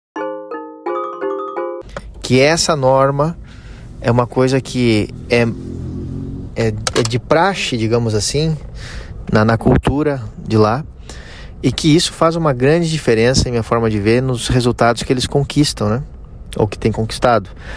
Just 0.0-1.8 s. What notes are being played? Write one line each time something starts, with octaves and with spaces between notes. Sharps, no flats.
D#4 G#4 C5 C6
D#4 A#4
F4 G#4 C5 G#5
D#6
D6
C6
D#4 G4 C5
D6
D#6
D6
F4 G#4 C5 G#5